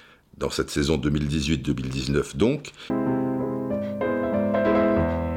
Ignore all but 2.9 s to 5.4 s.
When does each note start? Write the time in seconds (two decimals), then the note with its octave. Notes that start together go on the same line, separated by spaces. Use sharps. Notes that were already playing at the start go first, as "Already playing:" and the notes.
Already playing: C3 G#3 C4 E4 C5
3.06 C3
3.39 G#3 C4 E4
3.70 G#2 D5
4.01 G#3 B3 E4 C5
4.23 E5
4.33 G#2 D5
4.54 C5 E5
4.65 G#3 B3 E4
4.75 C5 E5
4.96 E2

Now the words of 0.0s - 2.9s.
dans cette saison 2018-2019 donc,